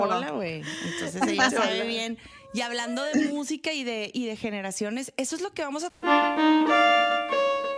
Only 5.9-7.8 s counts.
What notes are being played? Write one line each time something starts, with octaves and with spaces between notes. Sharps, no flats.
D4 F4
D#4
D5 F5
C#5